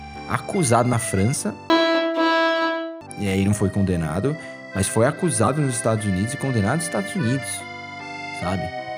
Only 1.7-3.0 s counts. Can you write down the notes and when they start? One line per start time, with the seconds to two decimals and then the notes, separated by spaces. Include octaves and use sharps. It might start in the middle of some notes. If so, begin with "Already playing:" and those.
Already playing: E4
2.17 E4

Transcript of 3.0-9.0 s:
e aí não foi condenado, mas foi acusado nos Estados Unidos e condenado nos Estados Unidos, sabe?